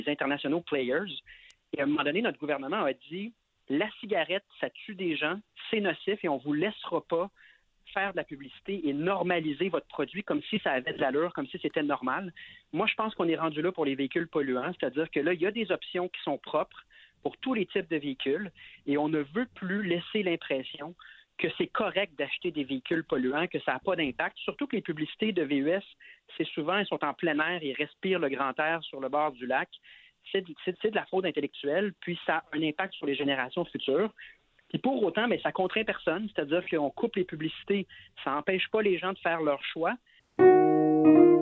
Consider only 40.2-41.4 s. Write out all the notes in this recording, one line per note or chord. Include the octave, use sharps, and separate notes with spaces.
D#3 F#4
D#4
F4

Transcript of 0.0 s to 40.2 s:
internationaux players. Et à un moment donné, notre gouvernement a dit, la cigarette, ça tue des gens, c'est nocif et on vous laissera pas faire de la publicité et normaliser votre produit comme si ça avait de l'allure, comme si c'était normal. Moi, je pense qu'on est rendu là pour les véhicules polluants, c'est-à-dire que là, il y a des options qui sont propres pour tous les types de véhicules et on ne veut plus laisser l'impression que c'est correct d'acheter des véhicules polluants, que ça n'a pas d'impact. Surtout que les publicités de VUS, c'est souvent, elles sont en plein air, ils respirent le grand air sur le bord du lac. C'est de, de la fraude intellectuelle, puis ça a un impact sur les générations futures. Pour autant, mais ça contraint personne, c'est-à-dire qu'on coupe les publicités, ça n'empêche pas les gens de faire leur choix,